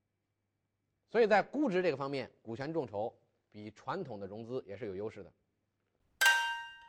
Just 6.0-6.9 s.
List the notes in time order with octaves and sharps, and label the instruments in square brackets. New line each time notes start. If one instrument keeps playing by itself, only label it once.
[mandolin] A#5 G6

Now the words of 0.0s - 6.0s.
所以在估值这个方面，股权众筹比传统的融资也是有优势的。